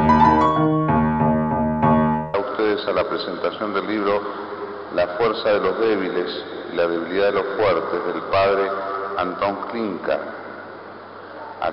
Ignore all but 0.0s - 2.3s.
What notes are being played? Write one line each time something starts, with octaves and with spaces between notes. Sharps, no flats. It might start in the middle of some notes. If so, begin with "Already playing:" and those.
Already playing: D#2
B5
A5
D#3 B5
C#6
D#3
D#2
D#2
D#2
D#2 C#6